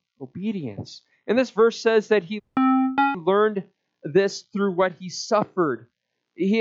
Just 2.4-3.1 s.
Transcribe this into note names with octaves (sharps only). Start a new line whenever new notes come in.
C4
C#4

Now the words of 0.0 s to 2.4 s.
obedience. And this verse says that he